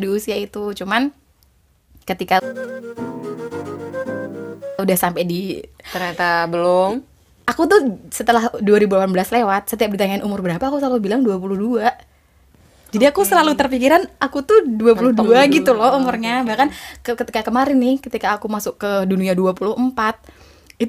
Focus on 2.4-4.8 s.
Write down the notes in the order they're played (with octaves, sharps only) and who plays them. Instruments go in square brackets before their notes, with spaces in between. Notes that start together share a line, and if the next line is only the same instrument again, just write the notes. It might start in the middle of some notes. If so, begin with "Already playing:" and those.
[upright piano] A#2 G3 A#3 [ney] C5
[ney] C5
A#4
C5
A#4
[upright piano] E1 E2 C3 E3 A#3 [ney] A#4
[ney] G#4
A#4
[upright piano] G1 G2 F3 [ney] A#4
[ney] G#4
A#4
C5
[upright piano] G#2 E3 G3 C#4 E4 [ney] C5
[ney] A#4
C#5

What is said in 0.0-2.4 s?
di usia itu cuman ketika